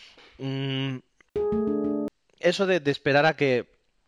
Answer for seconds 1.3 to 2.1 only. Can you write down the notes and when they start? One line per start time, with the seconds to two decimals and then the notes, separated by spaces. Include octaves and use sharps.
1.36 G#4
1.52 A3
1.67 D4
1.84 D4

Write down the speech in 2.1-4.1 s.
eso de, esperar a que